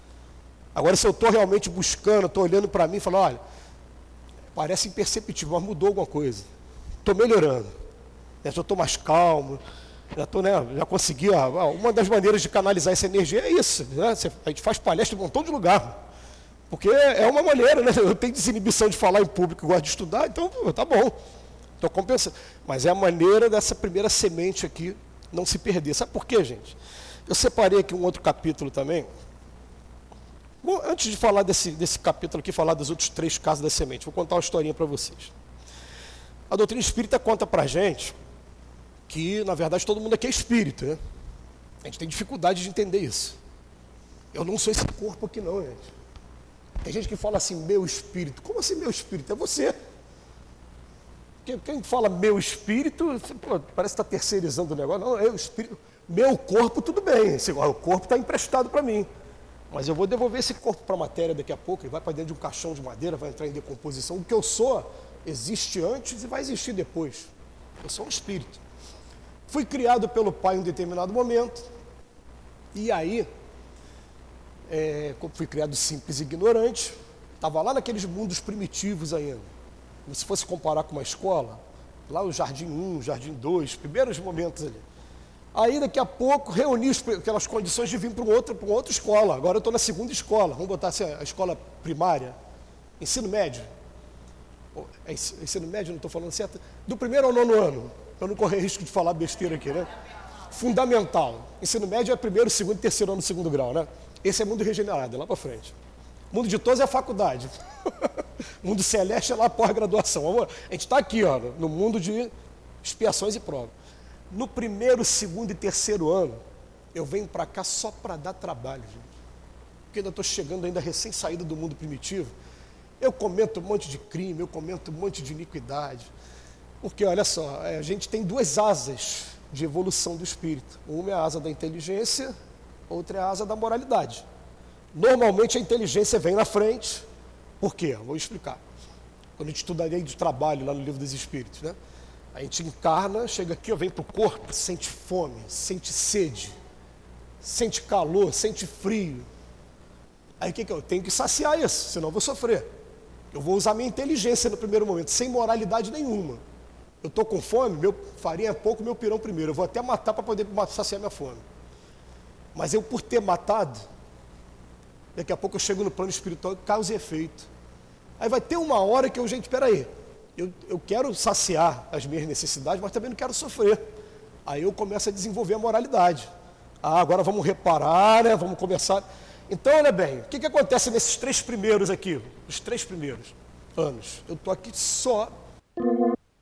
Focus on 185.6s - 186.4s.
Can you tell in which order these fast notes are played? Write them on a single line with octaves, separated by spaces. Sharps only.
F4 B3 A#3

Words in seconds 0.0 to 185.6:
Agora, se eu estou realmente buscando, estou olhando para mim e falando, olha, parece imperceptível, mas mudou alguma coisa. Estou melhorando. Já estou mais calmo. Já, tô, né, já consegui. Ó, uma das maneiras de canalizar essa energia é isso. Né? A gente faz palestra em um montão de lugar. Porque é uma maneira, né? Eu tenho desinibição de falar em público, gosto de estudar, então tá bom. Estou compensando. Mas é a maneira dessa primeira semente aqui não se perder. Sabe por quê, gente? Eu separei aqui um outro capítulo também. Bom, antes de falar desse, desse capítulo aqui, falar dos outros três casos da semente, vou contar uma historinha para vocês. A doutrina espírita conta para gente que, na verdade, todo mundo aqui é espírito, né? A gente tem dificuldade de entender isso. Eu não sou esse corpo aqui, não, gente. Tem gente que fala assim, meu espírito. Como assim, meu espírito? É você. Quem fala meu espírito, pô, parece que está terceirizando o negócio. Não, eu espírito. Meu corpo, tudo bem. O corpo está emprestado para mim. Mas eu vou devolver esse corpo para a matéria daqui a pouco. Ele vai para dentro de um caixão de madeira, vai entrar em decomposição. O que eu sou existe antes e vai existir depois. Eu sou um espírito. Fui criado pelo pai em um determinado momento. E aí, é, fui criado simples e ignorante. Estava lá naqueles mundos primitivos ainda se fosse comparar com uma escola, lá o Jardim 1, Jardim 2, primeiros momentos ali. Aí daqui a pouco reuni aquelas condições de vir para outro, para outra escola. Agora eu estou na segunda escola, vamos botar assim, a escola primária, ensino médio. É ensino médio, não estou falando certo? Do primeiro ao nono ano, para não correr risco de falar besteira aqui, né? Fundamental. Ensino médio é primeiro, segundo e terceiro ano, segundo grau, né? Esse é mundo regenerado, é lá para frente. Mundo de todos é a faculdade. mundo celeste é lá pós-graduação. A gente está aqui, ó, no mundo de expiações e provas. no primeiro, segundo e terceiro ano, eu venho para cá só para dar trabalho, gente. Porque ainda estou chegando ainda recém saído do mundo primitivo. Eu comento um monte de crime, eu comento um monte de iniquidade. Porque, olha só, é, a gente tem duas asas de evolução do espírito. Uma é a asa da inteligência, outra é a asa da moralidade. Normalmente a inteligência vem na frente. Por quê? Vou explicar. Quando a gente estuda a lei do trabalho lá no livro dos espíritos, né? A gente encarna, chega aqui, vem para o corpo, sente fome, sente sede, sente calor, sente frio. Aí o que, que eu tenho que saciar isso, senão eu vou sofrer. Eu vou usar minha inteligência no primeiro momento, sem moralidade nenhuma. Eu estou com fome, meu farinha é pouco, meu pirão primeiro. Eu vou até matar para poder saciar minha fome. Mas eu, por ter matado, daqui a pouco eu chego no plano espiritual, causa e efeito. Aí vai ter uma hora que eu, gente, espera aí, eu, eu quero saciar as minhas necessidades, mas também não quero sofrer. Aí eu começo a desenvolver a moralidade. Ah, agora vamos reparar, né? Vamos começar. Então, olha bem, o que, que acontece nesses três primeiros aqui? Os três primeiros anos. Eu estou aqui só